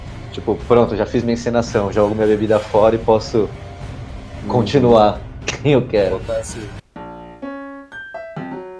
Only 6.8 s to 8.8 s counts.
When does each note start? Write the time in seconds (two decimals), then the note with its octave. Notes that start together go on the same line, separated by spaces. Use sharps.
6.96 A#1
7.42 C#4
7.92 G6
8.14 E5
8.37 F2
8.51 F#3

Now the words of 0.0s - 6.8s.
Tipo, pronto, já fiz minha encenação, jogo minha bebida fora e posso continuar quem eu quero.